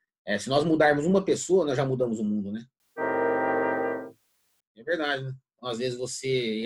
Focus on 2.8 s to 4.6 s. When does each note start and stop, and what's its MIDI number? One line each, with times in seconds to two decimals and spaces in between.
2.98 4.06 45
2.98 4.06 48
2.98 4.06 51
2.98 4.06 60
2.98 4.06 67
2.98 4.06 70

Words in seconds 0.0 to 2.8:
é, se nós mudarmos uma pessoa, nós já mudamos o mundo, né?